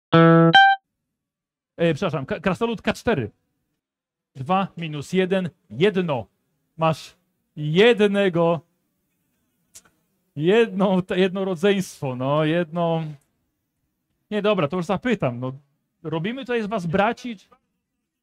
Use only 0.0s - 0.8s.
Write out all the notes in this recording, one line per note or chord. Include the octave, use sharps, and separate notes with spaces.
E3
G5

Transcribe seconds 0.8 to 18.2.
E, przepraszam, krasnolud K4. 2 minus 1, jedno. Masz jednego. Jedno, jedno rodzeństwo, no, jedno. Nie, dobra, to już zapytam. No, robimy tutaj z was braci?